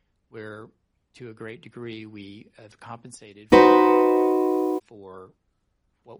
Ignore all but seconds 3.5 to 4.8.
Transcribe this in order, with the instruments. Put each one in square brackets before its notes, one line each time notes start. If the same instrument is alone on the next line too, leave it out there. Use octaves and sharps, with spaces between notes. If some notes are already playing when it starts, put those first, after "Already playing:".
[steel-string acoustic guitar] D#4 F#4 B4 C5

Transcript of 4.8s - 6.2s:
for what